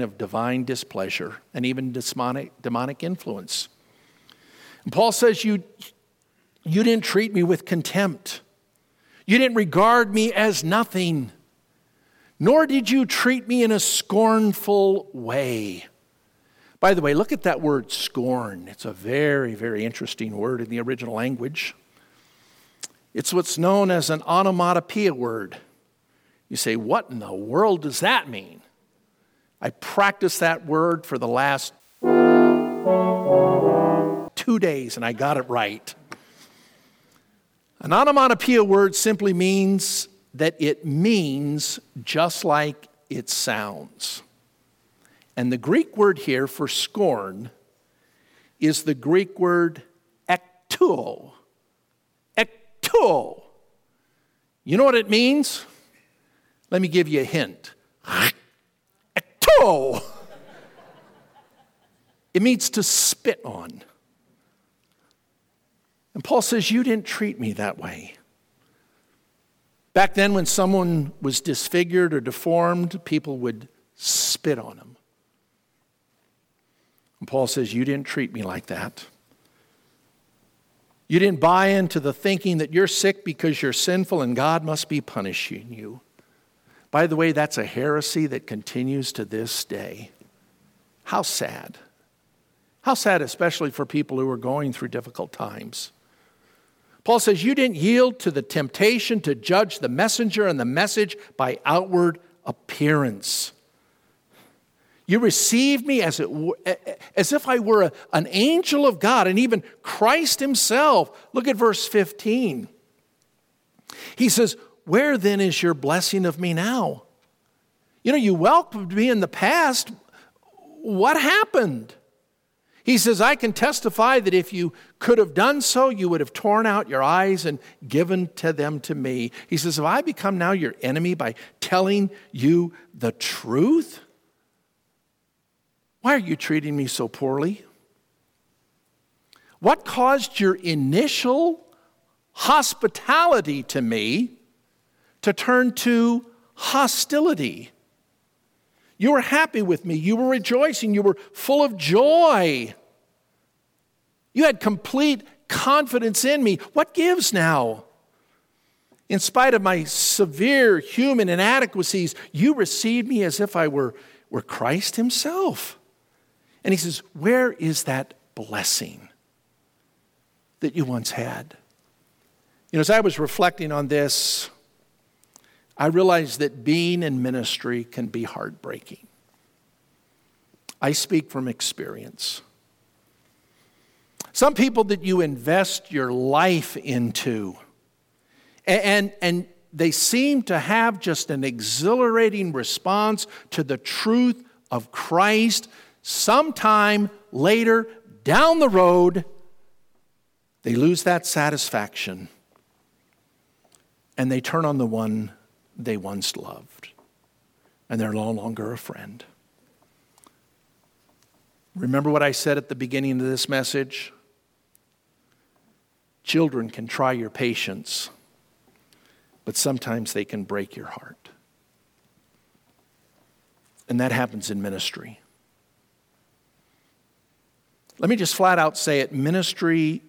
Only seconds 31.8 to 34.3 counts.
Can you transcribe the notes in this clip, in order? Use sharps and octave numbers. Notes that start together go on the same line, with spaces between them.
E3 B3 D#4 F4 G4 A4
F#3 A3 C#5
E2 C#3 F#3 C#5
G2 E3 D#4 G4